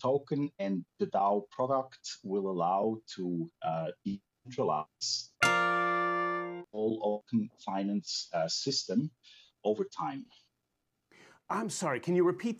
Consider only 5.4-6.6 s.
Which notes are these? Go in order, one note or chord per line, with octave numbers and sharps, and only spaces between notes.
F3 A#4 D5 F5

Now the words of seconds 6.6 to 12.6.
all open finance uh, system over time. I'm sorry, can you repeat